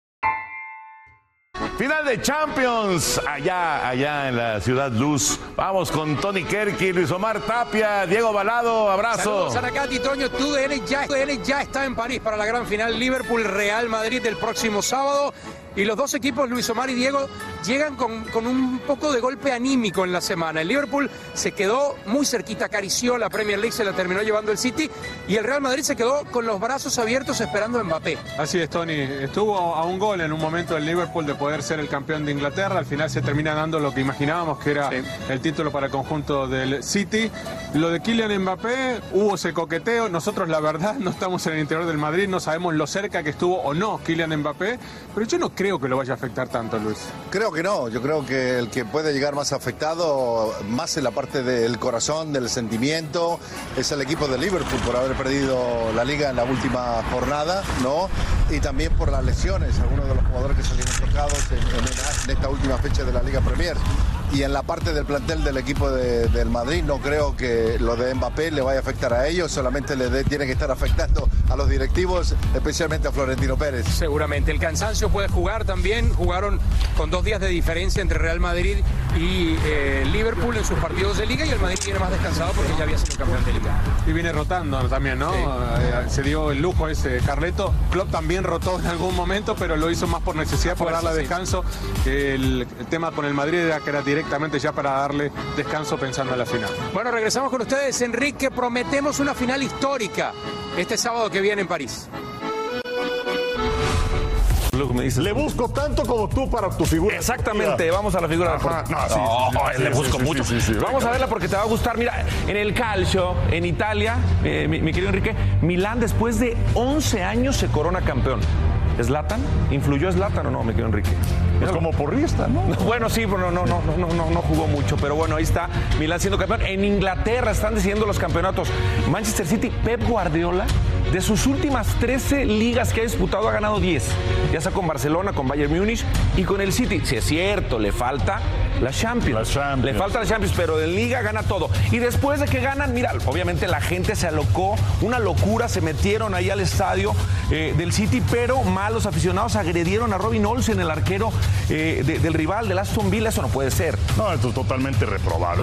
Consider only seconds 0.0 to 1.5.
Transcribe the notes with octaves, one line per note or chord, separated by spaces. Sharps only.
A5 C6 B6 C7 D7 E7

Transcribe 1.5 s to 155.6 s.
Final de Champions, allá, allá en la ciudad Luz. Vamos con Tony Kerky, Luis Omar Tapia, Diego Balado, abrazo. Saludos Anacati, Toño, TUDN ya, TUDN ya está en París para la gran final Liverpool-Real Madrid del próximo sábado. Y los dos equipos, Luis Omar y Diego, llegan con, con un poco de golpe anímico en la semana. El Liverpool se quedó muy cerquita, acarició la Premier League, se la terminó llevando el City. Y el Real Madrid se quedó con los brazos abiertos esperando a Mbappé. Así es, Tony. Estuvo a un gol en un momento el Liverpool de poder ser el campeón de Inglaterra. Al final se termina dando lo que imaginábamos que era el título para el conjunto del City. Lo de Kylian Mbappé, hubo ese coqueteo. Nosotros, la verdad, no estamos en el interior del Madrid, no sabemos lo cerca que estuvo o no Kylian Mbappé, pero yo no creo que lo vaya a afectar tanto, Luis. Creo que no, yo creo que el que puede llegar más afectado, más en la parte del corazón, del sentimiento, es el equipo de Liverpool por haber perdido la liga en la última jornada, ¿no? Y también por las lesiones, algunos de los jugadores que salieron tocados en- en esta última fecha de la Liga Premier. Y en la parte del plantel del equipo de- del Madrid, no creo que lo de Mbappé le vaya a afectar a ellos, solamente le de- tiene que estar afectando a los directivos, especialmente a Florentino Pérez. Seguramente. El cansancio puede jugar también. Jugaron con dos días de diferencia entre Real Madrid y eh, Liverpool en sus partidos de liga y el Madrid viene más descansado porque ya había sido campeón de liga. Y viene rotando también, ¿no? Eh, Se dio el lujo ese Carleto. Klopp también rotó en algún momento, pero lo hizo más por necesidad, por darle sí. descanso. El, el tema con el Madrid era que era directamente ya para darle descanso pensando en la final. Bueno, regresamos con ustedes, Enrique. Prometemos una final histórica este sábado que viene en París. Le busco tanto como tú para tu figura. Exactamente, vamos a la figura Ajá, no, sí, sí, sí, le sí, busco sí, mucho. sí, sí, sí. Vamos a verla porque te va a gustar. Mira, en el calcio, en Italia, eh, mi, mi querido Enrique, Milán después de 11 años se corona campeón. ¿Zlatan? ¿Influyó Zlatan o no, me quedo Enrique? Pues como porrista, ¿no? Bueno, sí, pero no, no, no, no, no, no jugó mucho. Pero bueno, ahí está Milán siendo campeón. En Inglaterra están decidiendo los campeonatos. Manchester City, Pep Guardiola, de sus últimas 13 ligas que ha disputado, ha ganado 10. Ya sea con Barcelona, con Bayern Múnich y con el City. Si es cierto, le falta la Champions. Le falta la Champions, pero en Liga gana todo. Y después de que ganan, mira, obviamente la gente se alocó, una locura, se metieron ahí al estadio eh, del City, pero malos aficionados agredieron a Robin Olsen, el arquero eh, de- del rival del Aston Villa. Eso no puede ser. No, esto es totalmente reprobable.